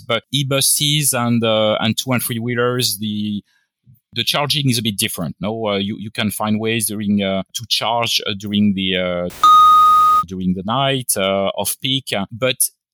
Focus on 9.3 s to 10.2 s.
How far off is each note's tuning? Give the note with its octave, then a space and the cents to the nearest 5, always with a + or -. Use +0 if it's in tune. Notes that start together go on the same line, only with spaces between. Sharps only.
D#6 +0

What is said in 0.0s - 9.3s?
but e-buses and uh, and two and three wheelers the the charging is a bit different. No, uh, you you can find ways during uh, to charge uh, during the uh,